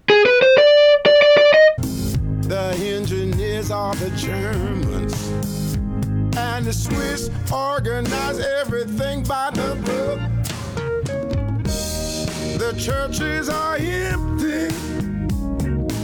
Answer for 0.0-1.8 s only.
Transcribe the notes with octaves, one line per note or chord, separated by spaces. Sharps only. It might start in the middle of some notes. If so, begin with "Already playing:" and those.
G#4
B4
C5
D5
D5
D5
D5
D#5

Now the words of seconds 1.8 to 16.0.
The engineers are the Germans. And the Swiss organize everything by the book. The churches are empty